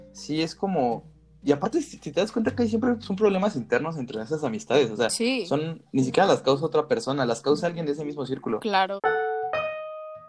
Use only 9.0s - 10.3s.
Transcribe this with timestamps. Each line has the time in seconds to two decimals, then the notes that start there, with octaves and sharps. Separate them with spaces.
9.04 A4 F#5
9.53 D#5 D#6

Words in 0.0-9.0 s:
sí es como. Y aparte, si, si te das cuenta que hay siempre son problemas internos entre esas amistades. O sea, Sí, son. Ni siquiera las causa otra persona, las causa alguien de ese mismo círculo. claro.